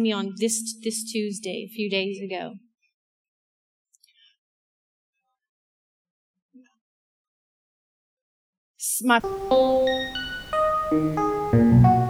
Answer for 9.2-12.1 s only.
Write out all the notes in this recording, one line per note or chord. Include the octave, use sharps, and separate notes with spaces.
G4
C4
A#6
F#6
D#5
D#3
G#4
A#2
B1
F#4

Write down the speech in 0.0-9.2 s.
me on this, this Tuesday, a few days ago. my